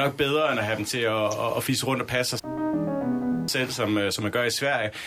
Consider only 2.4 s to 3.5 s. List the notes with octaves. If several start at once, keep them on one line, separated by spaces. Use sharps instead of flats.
C3 D#4
D#4
E3 G#3 D4
C#4
C3 B3
B3
E3 G#3